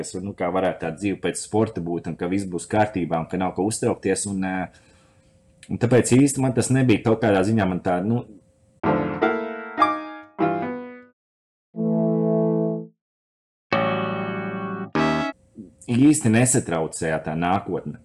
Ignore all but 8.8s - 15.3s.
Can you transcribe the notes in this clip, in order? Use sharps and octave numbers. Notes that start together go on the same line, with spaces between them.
E2 G#2 D3 F3
A3 A#3 E4 A#4 F5 F#5
D#4 F5 G#5 D6
G2 E3 F4
B3
E3 A3
A1 F#3 G3 F#4 C#5
D#2 C#4 D#4 E5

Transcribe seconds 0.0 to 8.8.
kas nu, varētu tāda dzīve pēc sporta būt, un ka viss būs kārtībā, un ka nav ko uztraukties. Un, eh, un tāpēc īsti man tas nebija kaut kādā ziņā, man tā nu,